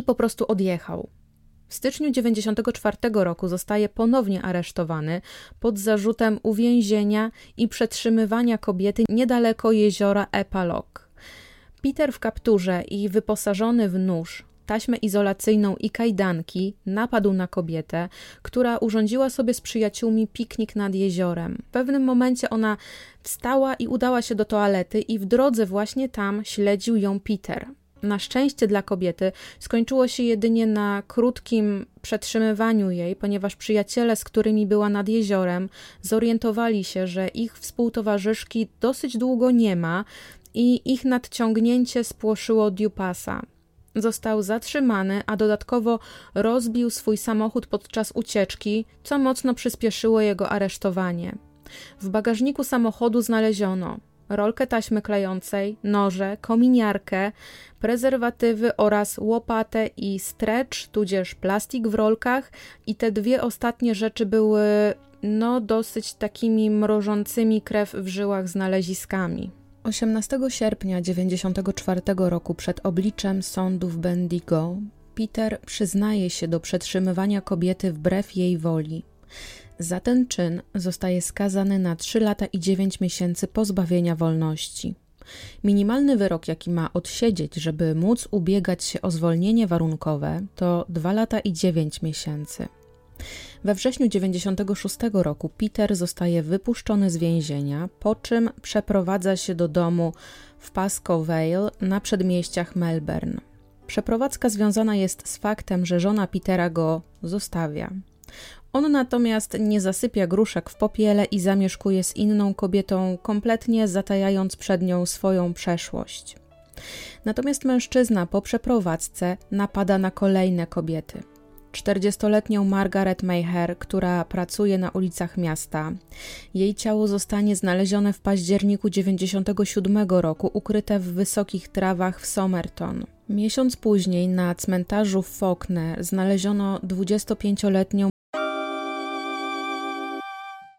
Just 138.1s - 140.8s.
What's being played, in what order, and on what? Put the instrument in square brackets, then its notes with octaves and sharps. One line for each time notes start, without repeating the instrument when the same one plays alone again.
[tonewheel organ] C#4 E4 G4 [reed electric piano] D#5 F6 [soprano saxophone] G5 [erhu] D6